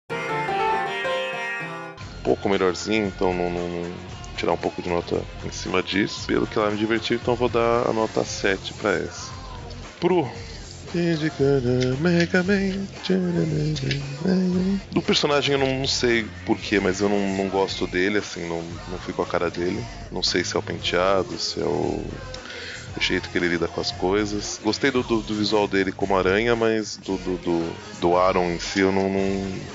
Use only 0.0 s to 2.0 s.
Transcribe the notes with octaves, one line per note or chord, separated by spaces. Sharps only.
C3 E3 A#4
D3 F3 A4
E3 G3 G4
A4
F3 A3 G4
G3 A#3
G3 A#3 C5
G3 A#3
C3 E3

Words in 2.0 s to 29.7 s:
pouco melhorzinho, então não, não, tirar um pouco de nota em cima disso. Pelo que ela me divertiu, então vou dar a nota 7 para essa. Pro. Do personagem eu não sei porquê, mas eu não, não gosto dele, assim, não, não fui com a cara dele. Não sei se é o penteado, se é o o jeito que ele lida com as coisas. Gostei do, do, do visual dele como aranha, mas do, do, do, do Aaron em si eu não, não